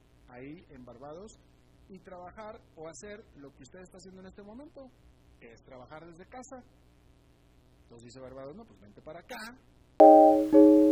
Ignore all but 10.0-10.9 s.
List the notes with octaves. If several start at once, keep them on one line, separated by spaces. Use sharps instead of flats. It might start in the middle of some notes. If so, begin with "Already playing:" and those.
Already playing: D#4 G#4 C#5 D#5 G5
D#4 G#4 C#5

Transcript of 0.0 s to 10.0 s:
ahí en Barbados y trabajar o hacer lo que usted está haciendo en este momento, que es trabajar desde casa. Entonces dice Barbados, no, pues vente para acá,